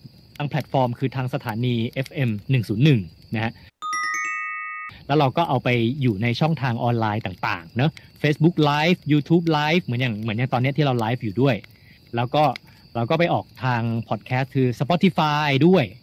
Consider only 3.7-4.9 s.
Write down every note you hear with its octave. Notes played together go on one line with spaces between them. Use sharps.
D#6
B6
A#6
C#7
E7